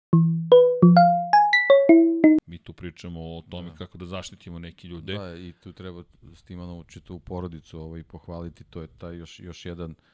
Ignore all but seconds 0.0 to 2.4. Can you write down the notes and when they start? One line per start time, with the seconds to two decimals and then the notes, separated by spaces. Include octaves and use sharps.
0.13 E3
0.52 B4
0.82 F3
0.97 F5
1.33 G#5
1.53 B6
1.70 C#5
1.89 E4
2.24 D#4